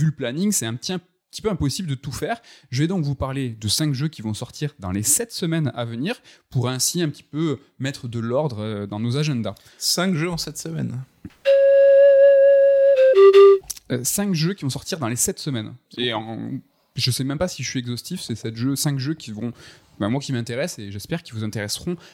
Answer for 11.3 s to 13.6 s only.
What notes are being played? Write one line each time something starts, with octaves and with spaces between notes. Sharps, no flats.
C#5
C5
G4
G4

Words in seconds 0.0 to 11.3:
le planning, c'est un petit petit peu impossible de tout faire. Je vais donc vous parler de cinq jeux qui vont sortir dans les sept semaines à venir pour ainsi un petit peu mettre de l'ordre euh, dans nos agendas. 5 jeux en cette semaine